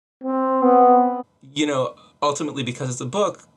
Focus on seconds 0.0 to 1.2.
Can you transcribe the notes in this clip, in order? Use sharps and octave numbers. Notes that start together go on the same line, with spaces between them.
C4
B3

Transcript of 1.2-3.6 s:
you know, ultimately, because it's a book,